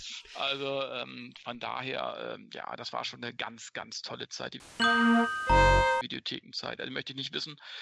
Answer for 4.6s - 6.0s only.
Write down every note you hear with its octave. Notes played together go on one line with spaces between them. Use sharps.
A#3 D#6 G6 F#7
F#1 C5 A#5